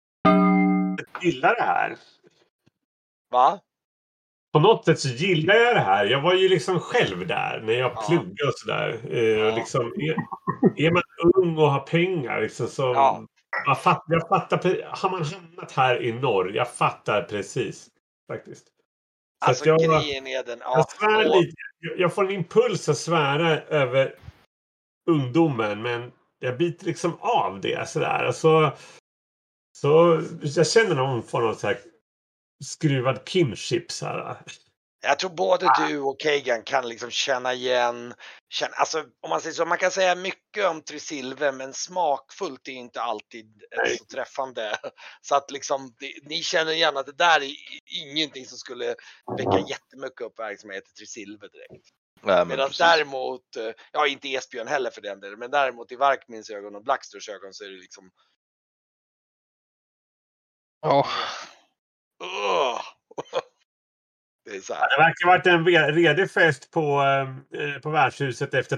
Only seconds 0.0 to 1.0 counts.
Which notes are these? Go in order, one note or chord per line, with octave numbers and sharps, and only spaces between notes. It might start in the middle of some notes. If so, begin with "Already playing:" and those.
F#3 D4 C7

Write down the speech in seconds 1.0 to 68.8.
sätt gillar det här. Va? På något sätt så gillar jag det här. Jag var ju liksom själv där när jag Ja. pluggade och sådär. Eh, Ja. liksom, är, är man ung och har pengar liksom, så... Ja. Man fatt, jag fattar, har man hamnat här i norr, jag fattar precis. Faktiskt. Så Alltså jag, grejen är den, ja. jag svär och- lite. Jag, jag får en impuls att svära över ungdomen, men jag biter liksom av det sådär. Alltså, så jag känner någon form av så här skruvad kinship. Så här. Jag tror både Ah. du och Kagan kan liksom känna igen, känna, alltså om man säger så, man kan säga mycket om Trisilve men smakfullt är inte alltid eh, Nej. så träffande. Så att liksom, det, ni känner igen att det där är ingenting som skulle väcka jättemycket uppmärksamhet i Trisilve direkt. Nej, men Medan precis. däremot, eh, ja inte Esbjörn heller för den delen, men däremot i Varkmins ögon och Blacksters ögon så är det liksom, Ja. Det är så här. Det verkar ha varit en redig fest på, eh, på värdshuset efter